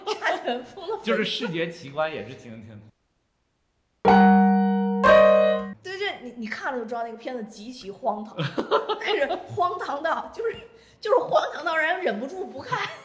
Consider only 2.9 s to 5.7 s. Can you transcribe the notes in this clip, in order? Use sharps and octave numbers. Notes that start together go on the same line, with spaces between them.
G3 A#4 F#5
C5 D5 D#5 C6 C#6 G6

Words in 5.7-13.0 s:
对对，你你看了就知道那个片子极其荒唐，但是荒唐到就是就是荒唐到让人忍不住不看，